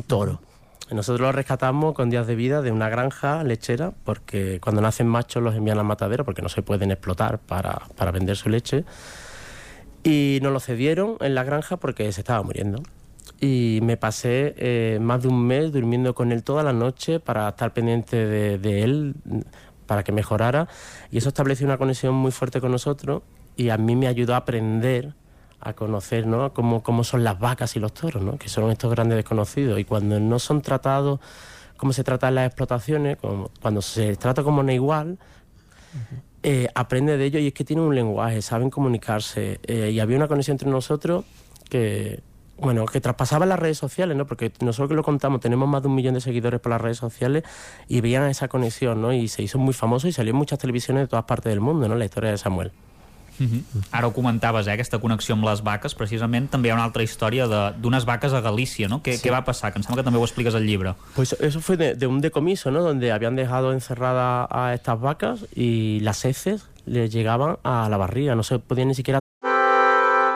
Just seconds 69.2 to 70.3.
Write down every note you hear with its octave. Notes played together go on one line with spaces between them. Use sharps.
C4 G4 A4 B4